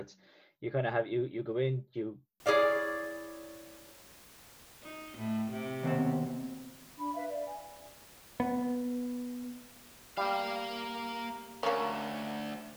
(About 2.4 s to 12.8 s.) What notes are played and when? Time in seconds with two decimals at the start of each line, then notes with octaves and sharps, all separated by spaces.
2.46 E4 G#4 C#5 D5 F5
4.82 D#4
5.17 A2
5.50 C3
5.83 D#2 B2 C4
6.97 D4 B5
7.14 B4 E5 F5
7.28 D5
7.45 G#5
8.40 B3
10.17 G3 A#3 F5
11.63 D2 A#3 C#4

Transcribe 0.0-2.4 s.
It's you kind of have you you go in, you